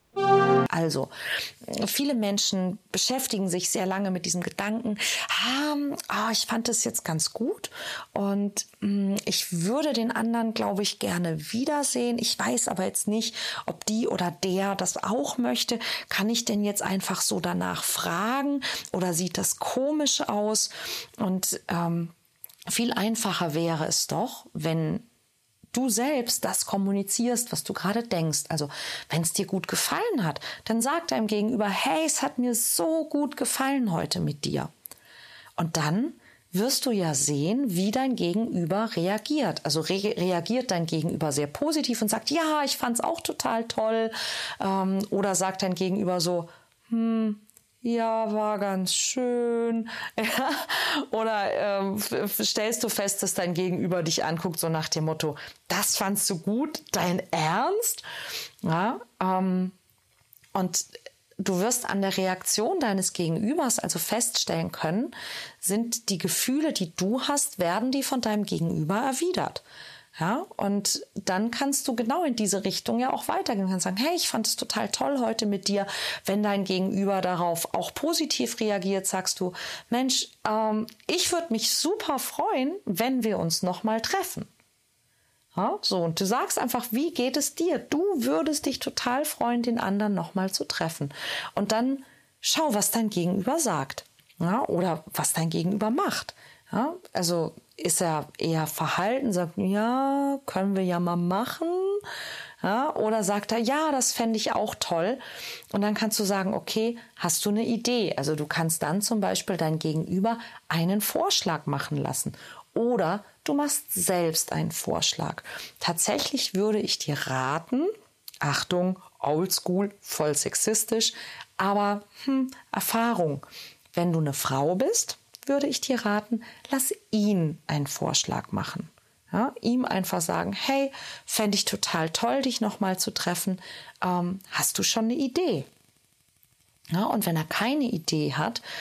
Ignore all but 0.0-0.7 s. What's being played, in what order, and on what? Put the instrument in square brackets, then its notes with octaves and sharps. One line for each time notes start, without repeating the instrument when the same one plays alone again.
[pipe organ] C3 F3 A#3 [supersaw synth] G4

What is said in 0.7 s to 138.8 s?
Also, viele Menschen beschäftigen sich sehr lange mit diesem Gedanken, ah, oh, ich fand es jetzt ganz gut und mh, hm, ich würde den anderen, glaube ich, gerne wiedersehen. Ich weiß aber jetzt nicht, ob die oder der das auch möchte. Kann ich denn jetzt einfach so danach fragen oder sieht das komisch aus? Und ähm, viel einfacher wäre es doch, wenn du selbst das kommunizierst, was du gerade denkst. Also, wenn es dir gut gefallen hat, dann sag deinem Gegenüber, hey, es hat mir so gut gefallen heute mit dir. Und dann wirst du ja sehen, wie dein Gegenüber reagiert. Also re reagiert dein Gegenüber sehr positiv und sagt, ja, ich fand's auch total toll. Ähm, oder sagt dein Gegenüber so, hm, ja, war ganz schön. Oder ähm, stellst du fest, dass dein Gegenüber dich anguckt, so nach dem Motto, das fandst du gut, dein Ernst? Ja, ähm, und du wirst an der Reaktion deines Gegenübers also feststellen können, sind die Gefühle, die du hast, werden die von deinem Gegenüber erwidert. Ja, und dann kannst du genau in diese Richtung ja auch weitergehen. Du kannst sagen, hey, ich fand es total toll heute mit dir. Wenn dein Gegenüber darauf auch positiv reagiert, sagst du, Mensch, ähm, ich würde mich super freuen, wenn wir uns nochmal treffen. Ja, so, und du sagst einfach, wie geht es dir? Du würdest dich total freuen, den anderen nochmal zu treffen. Und dann schau, was dein Gegenüber sagt. Ja, oder was dein Gegenüber macht. Ja, also ist er eher verhalten, sagt, ja, können wir ja mal machen. Ja, oder sagt er, ja, das fände ich auch toll. Und dann kannst du sagen, okay, hast du eine Idee? Also du kannst dann zum Beispiel dein Gegenüber einen Vorschlag machen lassen. Oder du machst selbst einen Vorschlag. Tatsächlich würde ich dir raten, Achtung, oldschool, voll sexistisch, aber hm, Erfahrung. Wenn du eine Frau bist, würde ich dir raten, lass ihn einen Vorschlag machen. Ja, ihm einfach sagen, hey, fände ich total toll, dich nochmal zu treffen. Ähm, hast du schon eine Idee? Ja, und wenn er keine Idee hat,